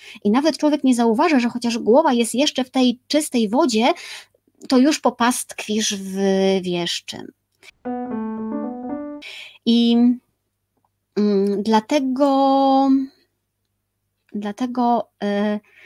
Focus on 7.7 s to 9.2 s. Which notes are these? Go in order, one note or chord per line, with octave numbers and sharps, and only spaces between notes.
B3
B3
A3
A3
D4
B3
B3
D4